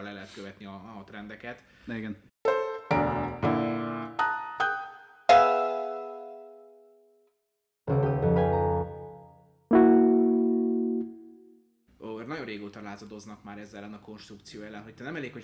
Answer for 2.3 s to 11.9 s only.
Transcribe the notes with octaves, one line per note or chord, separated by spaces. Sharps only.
A4 C5
E1 D2 D4 A#5 D7
A#2 D3 E4
A5 A#5 D#6 F#6
G5 D#6 F#6 G6
B3 G#4 E5 F5
D#1 C#2 D6
G4 D#6
F2
B4 F5 G5 G#5
A#5
A#3 E4 F#4